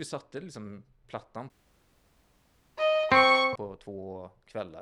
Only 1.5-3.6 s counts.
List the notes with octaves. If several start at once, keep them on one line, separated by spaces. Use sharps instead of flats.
D#5
C4 C#6